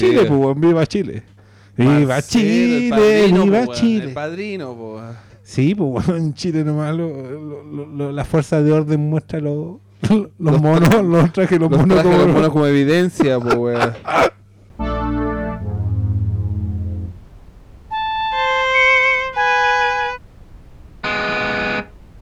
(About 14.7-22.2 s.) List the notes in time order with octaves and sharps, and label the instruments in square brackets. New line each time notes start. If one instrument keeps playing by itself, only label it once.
[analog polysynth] A#1 A3 D4 A4 D5
F2 G#2
[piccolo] A5
[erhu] C5
[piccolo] C#7
[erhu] B4 [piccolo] G#5
[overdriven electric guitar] G#3 B3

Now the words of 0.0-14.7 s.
Chile, pues, viva Chile. Viva Chile, padrino, viva po, Chile. El padrino, po. Sí, pues bueno, en Chile nomás lo- lo- lo- lo- la fuerza de orden muestra lo- los, Los monos, los trajes, los, Los monos como, los monos como evidencia, po, weón.